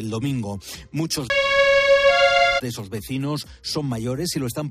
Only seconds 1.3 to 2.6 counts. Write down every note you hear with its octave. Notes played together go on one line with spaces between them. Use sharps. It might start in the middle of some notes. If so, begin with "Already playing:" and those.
Already playing: C#5
F5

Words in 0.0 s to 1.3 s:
el domingo. Muchos